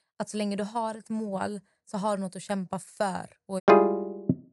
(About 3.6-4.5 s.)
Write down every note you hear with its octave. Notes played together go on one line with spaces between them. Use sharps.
G3 G#3 E4 F4 G#4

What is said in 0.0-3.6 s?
Att så länge du har ett mål så har du något att kämpa för och